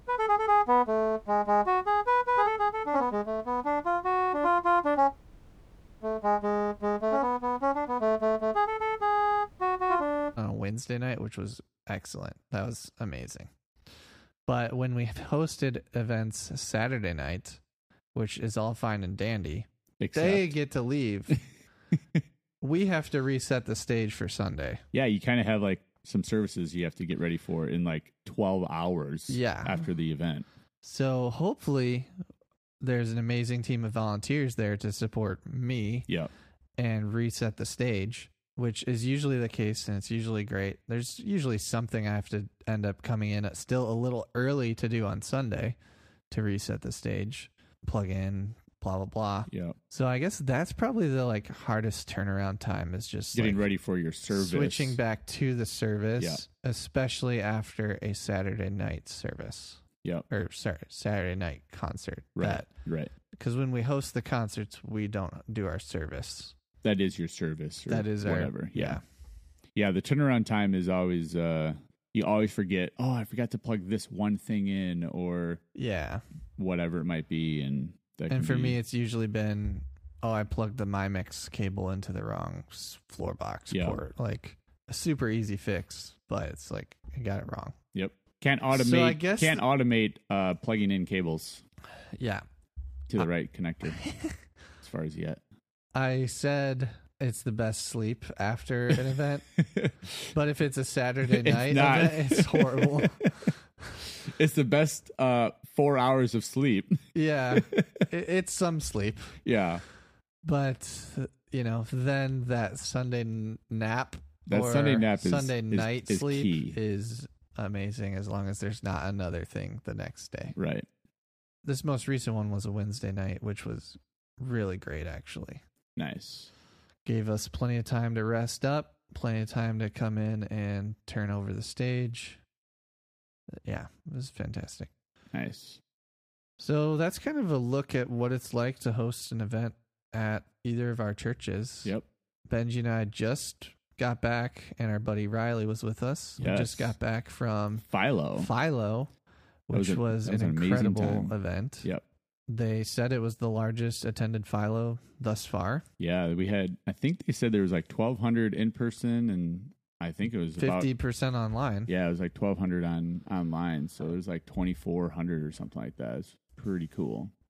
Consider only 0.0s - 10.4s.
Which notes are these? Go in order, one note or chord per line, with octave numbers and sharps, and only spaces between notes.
B4
A4
G#4
A4
G#4
B3
A3
G#3
G#3
F#4
G#4
B4
B4
G#4
A4
G#4
A4
D4
C#4
B3
G#3
A3
B3
D4
F4
F#4
D4
F4
F4
D4
C#4
A3
G#3
G#3
G#3
A3
C#4
B3
B3
C#4
D4
B3
A3
A3
A3
G#4
A4
A4
G#4
F#4
F#4
F4
D4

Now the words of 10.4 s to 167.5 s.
on a Wednesday night, which was excellent. That was amazing. But when we hosted events Saturday night, which is all fine and dandy, Except, they get to leave. we have to reset the stage for Sunday. yeah, you kind of have like some services you have to get ready for in like twelve hours. Yeah. after the event. So hopefully there's an amazing team of volunteers there to support me Yep. and reset the stage, which is usually the case and it's usually great. There's usually something I have to end up coming in at still a little early to do on Sunday to reset the stage, plug in, blah blah blah. Yeah. So I guess that's probably the like hardest turnaround time is just Getting like, ready for your service. switching back to the service, Yeah. especially after a Saturday night service Yep. or sorry, Saturday night concert. Right. That Right. because when we host the concerts, we don't do our service. That is your service. Or That is our- whatever. yeah. yeah. Yeah. The turnaround time is always. uh You always forget. Oh, I forgot to plug this one thing in, or Yeah. whatever it might be, and And for be- me, it's usually been, oh, I plugged the MyMix cable into the wrong floor box Yeah. port. Like a super easy fix, but it's like I got it wrong. Yep. Can't automate. So I guess can't automate uh, plugging in cables Yeah. to the right connector. as far as yet. I said it's the best sleep after an event, but if it's a Saturday night not. event, it's horrible. it's the best uh, four hours of sleep. yeah. It, it's some sleep, yeah. but, you know, then that Sunday nap. That Sunday nap is- Sunday is- night is sleep key. is amazing as long as there's not another thing the next day. Right. This most recent one was a Wednesday night, which was really great actually. Nice. Gave us plenty of time to rest up, plenty of time to come in and turn over the stage. Yeah, it was fantastic. Nice. So that's kind of a look at what it's like to host an event at either of our churches. Yep. Benji and I just got back, and our buddy Riley was with us. We just got back from Philo. Philo, That was which a- was, was an incredible event. Yep. They said it was the largest attended Philo thus far. Yeah, we had. I think they said there was like twelve hundred in person, and I think it was. Fifty percent online. Yeah, it was like twelve hundred on online. So it was like twenty four hundred or something like that. It's pretty cool.